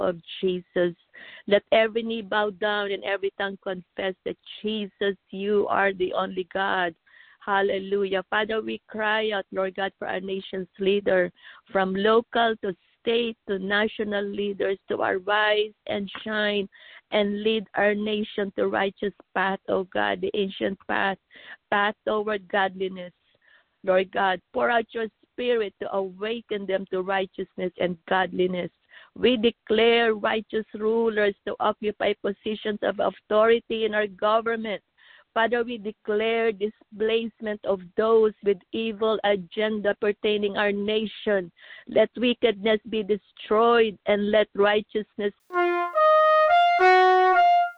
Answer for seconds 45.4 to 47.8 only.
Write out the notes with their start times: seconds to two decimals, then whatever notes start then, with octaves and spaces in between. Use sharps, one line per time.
45.52 F4
45.93 D#5
46.47 F5
46.79 F#4
47.33 F5